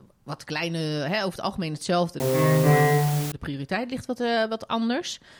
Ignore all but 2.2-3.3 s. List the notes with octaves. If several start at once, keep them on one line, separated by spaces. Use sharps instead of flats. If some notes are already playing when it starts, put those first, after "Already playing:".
Already playing: C3
D#3
D3
D3